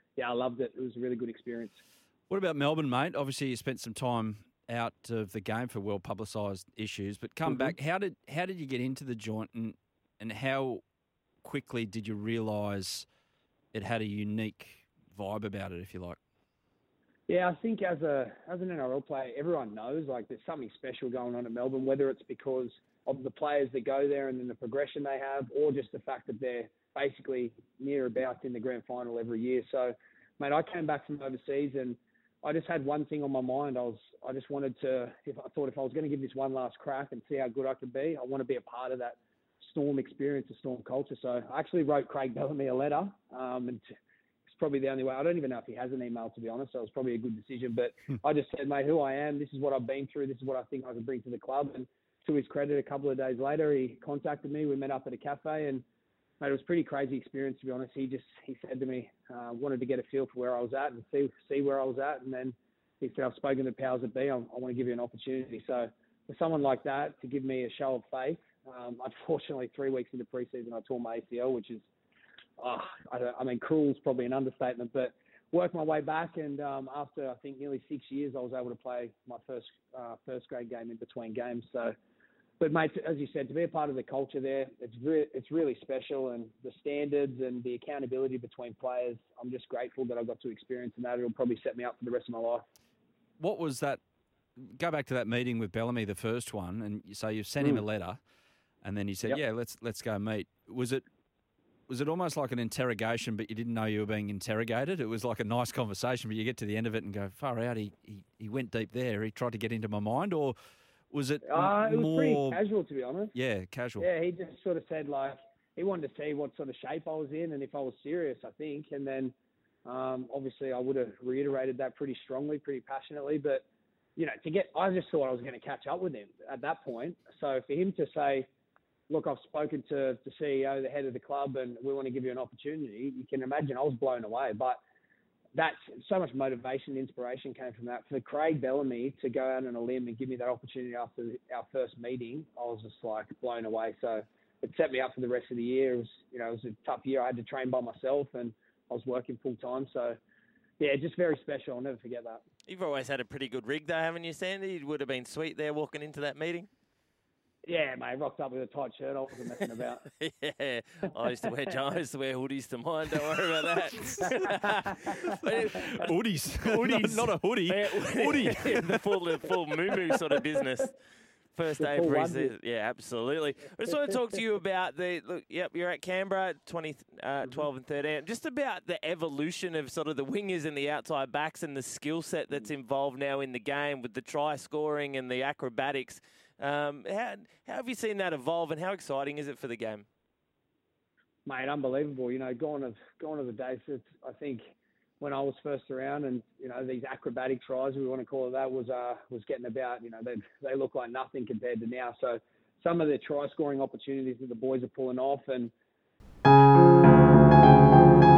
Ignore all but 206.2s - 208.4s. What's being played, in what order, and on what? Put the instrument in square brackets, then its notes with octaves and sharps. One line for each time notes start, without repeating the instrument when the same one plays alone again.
[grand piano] C#3 G#5
F3
D2
D2
G#5
C#3 G5
F3 G5
G#5